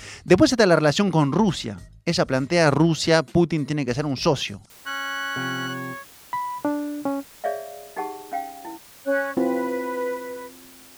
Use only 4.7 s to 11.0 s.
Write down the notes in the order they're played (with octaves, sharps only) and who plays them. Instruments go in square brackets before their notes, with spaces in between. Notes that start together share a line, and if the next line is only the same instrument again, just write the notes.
[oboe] C#4 [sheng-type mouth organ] F#6
[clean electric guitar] C3 F3
[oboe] C#5
[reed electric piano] B5
D4
C#4
[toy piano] G#4 C#5 D5 E5 F5
D#4 G4 G#4 F#5 A5
C#4 F5 G5
E4
[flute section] C#4 C#5 F#6
[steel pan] C4 E4 F4 [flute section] B4